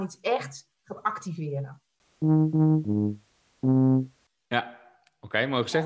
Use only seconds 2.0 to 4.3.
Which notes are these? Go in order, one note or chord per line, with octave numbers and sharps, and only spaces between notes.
D#3
D#3
G#2
C3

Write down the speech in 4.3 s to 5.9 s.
Ja, oké, mooi gezegd.